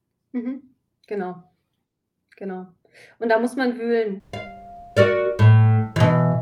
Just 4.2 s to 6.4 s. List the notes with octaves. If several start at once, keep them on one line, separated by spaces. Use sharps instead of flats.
F5
F#4 A#4 D5
A2
B2 E3